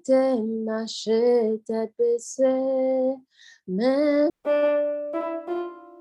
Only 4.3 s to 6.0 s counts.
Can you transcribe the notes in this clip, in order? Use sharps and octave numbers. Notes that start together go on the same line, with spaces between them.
D4
E4
F4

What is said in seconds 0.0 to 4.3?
t'aiment, marcher tête baissée. Mais